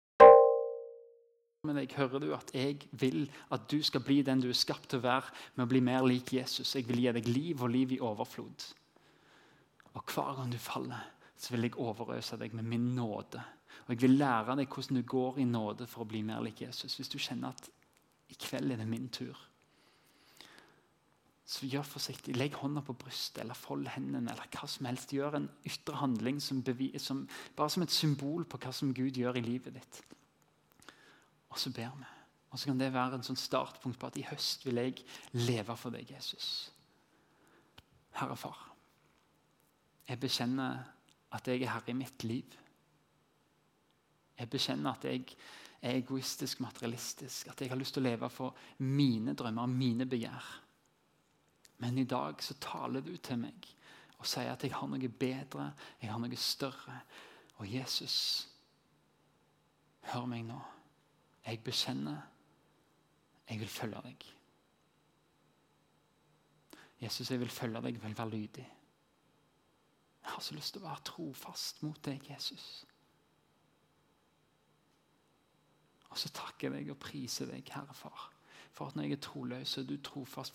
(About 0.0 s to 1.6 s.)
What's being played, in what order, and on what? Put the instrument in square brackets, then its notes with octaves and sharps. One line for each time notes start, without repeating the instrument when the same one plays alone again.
[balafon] A#4 C5 D5 G5 C6